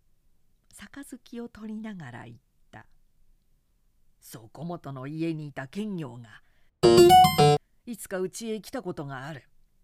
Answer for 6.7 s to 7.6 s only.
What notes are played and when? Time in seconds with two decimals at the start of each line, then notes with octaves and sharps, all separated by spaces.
6.83 A#2
6.98 F4
7.10 F#5
7.24 C6
7.39 D3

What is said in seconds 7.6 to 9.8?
いつかうちへ来たことがある